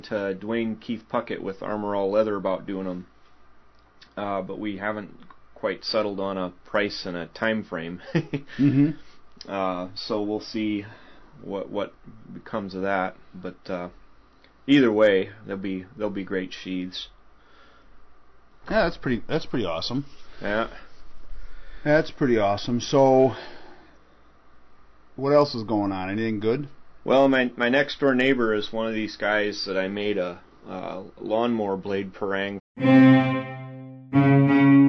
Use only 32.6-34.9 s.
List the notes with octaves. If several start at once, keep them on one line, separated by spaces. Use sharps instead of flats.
C3 C4
C#3 C#4
C#3 C#4